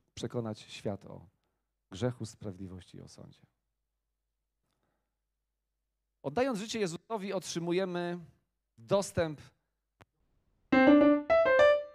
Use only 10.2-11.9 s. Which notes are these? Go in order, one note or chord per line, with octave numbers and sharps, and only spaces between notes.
C4
D4
D4
E5
C5
D5